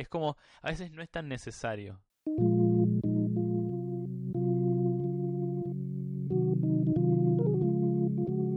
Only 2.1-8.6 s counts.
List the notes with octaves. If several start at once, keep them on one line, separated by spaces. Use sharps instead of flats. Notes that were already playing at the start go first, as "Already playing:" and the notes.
D#4
A#2 F3 G#3 F4
A#2 F3 G#3 D#4
F4
C3 F#3
C3 F#3 F4
C#3 F#3
C#3 F#3
C3 D#3 F#3 F#4
D#4
D#4
C3 D#3 F#3 F4
A#4
G#4
F#4
C#3 F3 G#3 F4
F4
C#3 F3 G#3 F#4